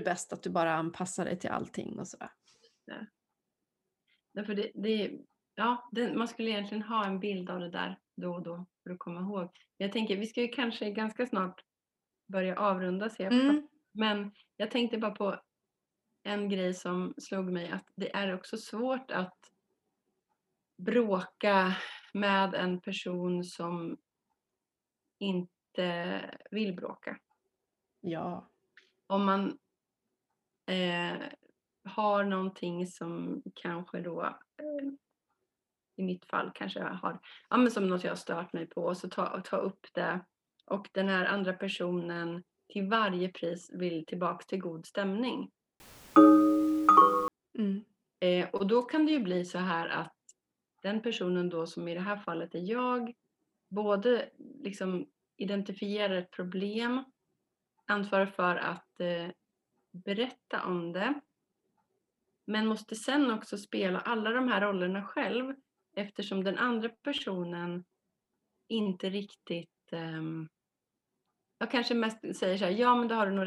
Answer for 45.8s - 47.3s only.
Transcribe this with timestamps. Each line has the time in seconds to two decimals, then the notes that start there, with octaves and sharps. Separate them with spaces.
46.16 D#4 G#4 C#5 D#6
46.89 D#6
46.97 G4 B4 C#6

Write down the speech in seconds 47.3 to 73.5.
Mm. Eh, och då kan det ju bli så här att den personen då som i det här fallet är jag både liksom identifierar ett problem, ansvarar för att eh, berätta om det men måste sen också spela alla de här rollerna själv eftersom den andra personen inte riktigt ehm, jag kanske mest säger så här, ja men det har du nog